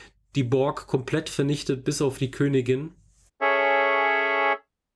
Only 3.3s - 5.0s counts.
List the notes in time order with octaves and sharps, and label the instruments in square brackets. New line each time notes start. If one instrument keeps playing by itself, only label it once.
[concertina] C#4 G#4 A4 C#5 E5